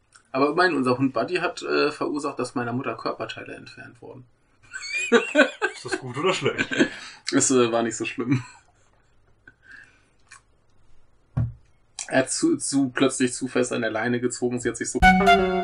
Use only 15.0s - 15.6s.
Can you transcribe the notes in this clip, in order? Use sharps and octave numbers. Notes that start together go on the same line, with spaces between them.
F#3 F#5
G3
F5
F#3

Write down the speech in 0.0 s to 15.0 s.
Aber immerhin, unser Hund Buddy hat äh, verursacht, dass meiner Mutter Körperteile entfernt wurden. Ist das gut oder schlecht? Es äh, war nicht so schlimm. Er hat zu, zu plötzlich zu fest an der Leine gezogen, sie hat sich so